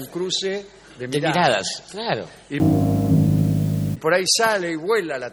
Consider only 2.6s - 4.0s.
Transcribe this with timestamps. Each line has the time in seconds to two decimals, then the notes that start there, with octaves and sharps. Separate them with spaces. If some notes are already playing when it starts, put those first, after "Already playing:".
Already playing: G#1 F#2 D#3
3.10 G#1 F#2 D#3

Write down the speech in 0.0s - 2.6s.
un cruce de De miradas. claro. Y